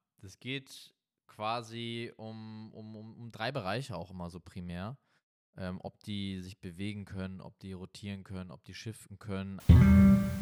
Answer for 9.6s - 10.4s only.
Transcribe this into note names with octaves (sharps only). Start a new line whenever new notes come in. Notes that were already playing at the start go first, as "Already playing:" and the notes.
E2
B2
G3